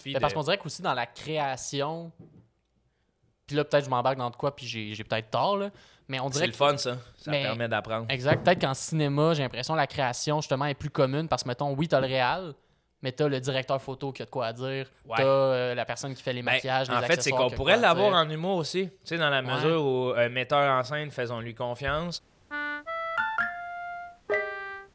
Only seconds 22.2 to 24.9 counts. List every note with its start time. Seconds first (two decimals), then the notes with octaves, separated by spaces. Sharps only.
22.51 D4
22.87 E5
23.18 A5 F6 F#6
23.38 F5 F6 G#6 A6
24.30 G4 G#4 D#5 B6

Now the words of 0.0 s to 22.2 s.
parce qu'on dirait qu'aussi dans la création, puis là, peut-être je m'embarque dans de quoi, puis j'ai peut-être tort, là, mais on C'est dirait le que- fun, ça. Ça Mais- permet d'apprendre. Exact. Peut-être qu'en cinéma, j'ai l'impression que la création, justement, est plus commune parce que, mettons, oui, t'as le réal, mais t'as le directeur photo qui a de quoi à dire. Ouais. T'as euh, la personne qui fait les Ben, maquillages, les en fait, c'est qu'on pourrait l'avoir en humour aussi. Tu sais, dans la Ouais. mesure où un metteur en scène, faisons-lui confiance.